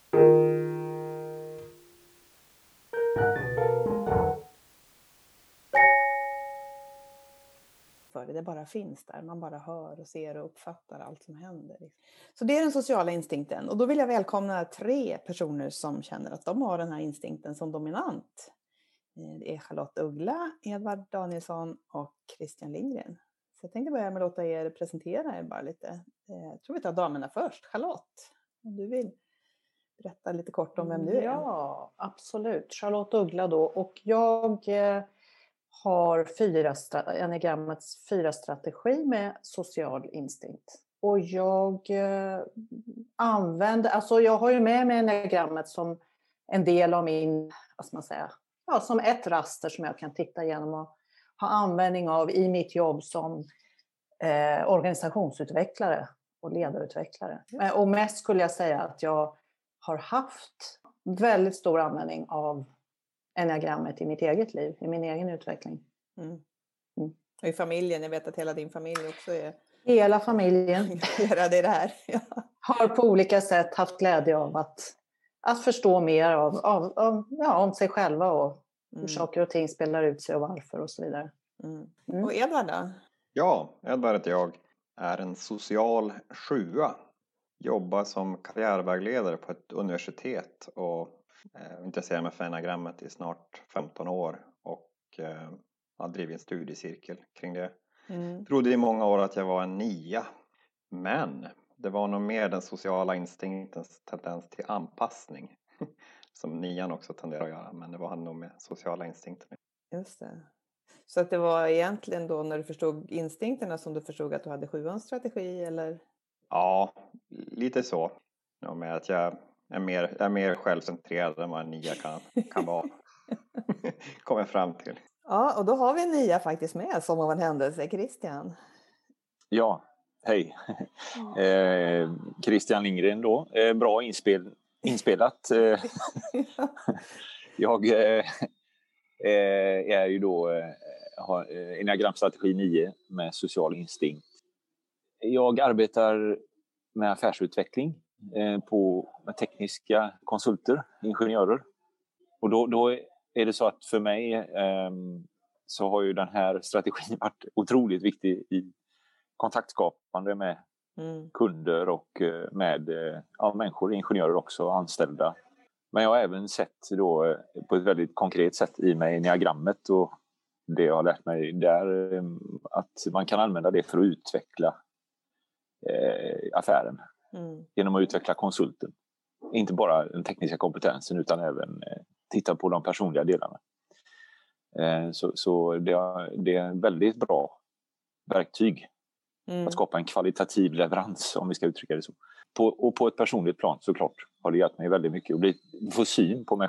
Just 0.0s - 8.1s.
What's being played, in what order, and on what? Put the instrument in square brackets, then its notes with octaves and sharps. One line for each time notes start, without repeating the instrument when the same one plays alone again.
[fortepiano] D#3 [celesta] F4 G#4
[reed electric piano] A#4 G6
[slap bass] G#2 [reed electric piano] A#4 F#6
[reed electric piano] C#2 A6 [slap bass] B2
[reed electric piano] A4 A#4 F5
[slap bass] G#3
[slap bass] E2 D3 F#3 [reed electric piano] A4 A#4 F#5
[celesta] C#5 G#5 A#6 C#7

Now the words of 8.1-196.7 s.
för det. Det bara finns där. Man bara hör och ser och uppfattar allt som händer. Liksom. Så det är den sociala instinkten. Och då vill jag välkomna tre personer som känner att de har den här instinkten som dominant. Eh, det är Charlotte Uggla, Edvard Danielsson och Christian Lindgren. Så jag tänkte börja med att låta er presentera er bara lite. Eh, jag tror vi tar damerna först. Charlotte, om du vill berätta lite kort om vem du är? Ja, absolut. Charlotte Uggla då. Och jag eh, har fyra, enagrammets fyra strategi med social instinkt. Och jag eh, använder, alltså jag har ju med mig enagrammet som en del av min, vad ska man säga, ja, som ett raster som jag kan titta igenom och ha användning av i mitt jobb som eh, organisationsutvecklare och ledarutvecklare. Och mest skulle jag säga att jag har haft väldigt stor användning av enneagrammet i mitt eget liv, i min egen utveckling. Mm. Mm. Och i familjen, jag vet att hela din familj också är Hela familjen engagerad i det här. Ja. Har på olika sätt haft glädje av att, att förstå mer av, av, av ja, om sig själva och hur mm. saker och ting spelar ut sig och varför och så vidare. Mm. mm. Och Edvard då? Ja, Edvard heter jag. Är en social sjua jobbar som karriärvägledare på ett universitet och eh, intresserar mig för enagrammet i snart 15 år och eh, har drivit en studiecirkel kring det. Mm. Trodde i många år att jag var en nia men det var nog mer den sociala instinktens tendens till anpassning som nian också tenderar att göra men det var nog med sociala instinkter. Just det. Så att det var egentligen då när du förstod instinkterna som du förstod att du hade sjuans strategi eller? Ja, lite så. Ja, med att jag är mer, jag är mer självcentrerad än vad en nia kan, kan vara. Kommer fram till. Ja, och då har vi en nia faktiskt med som av en händelse, Christian. Ja, hej. Eh, Christian Lindgren då. Eh, bra inspel, inspelat. Eh, jag eh, eh, är ju då eh, har enneagramstrategi 9 med social instinkt. Jag arbetar med affärsutveckling på, med tekniska konsulter, ingenjörer. Och då, då är det så att för mig ehm, så har ju den här strategin varit otroligt viktig i kontaktskapande med mm. kunder och eh, med eh, ja, människor, ingenjörer också, anställda. Men jag har även sett då eh, på ett väldigt konkret sätt i mig diagrammet och det jag har lärt mig där att man kan använda det för att utveckla eh, affären mm. genom att utveckla konsulten. Inte bara den tekniska kompetensen utan även eh, titta på de personliga delarna. Eh, så, så det, det, är väldigt bra verktyg Mm. Att skapa en kvalitativ leverans, om vi ska uttrycka det så. På, och på ett personligt plan såklart har det hjälpt mig väldigt mycket att bli, få syn på mig